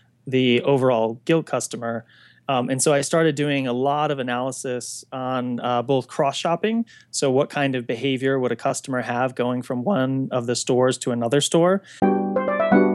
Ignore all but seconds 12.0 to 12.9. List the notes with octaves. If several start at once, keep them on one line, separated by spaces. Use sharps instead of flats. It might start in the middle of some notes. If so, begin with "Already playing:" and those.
G3 B3 D4 F#4 G5
C5
D5
E5
G3 B3 D4 F#4 F#5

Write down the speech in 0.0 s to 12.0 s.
the overall Gilt customer um, and so I started doing a lot of analysis on uh, both cross shopping. So, what kind of behavior would a customer have going from one of the stores to another store?